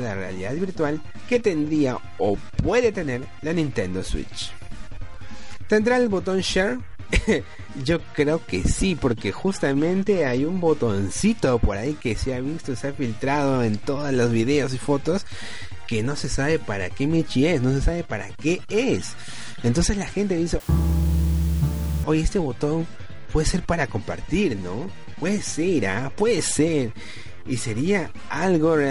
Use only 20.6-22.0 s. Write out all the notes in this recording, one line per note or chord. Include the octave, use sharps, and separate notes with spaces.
D2 D3 E3
D2 D3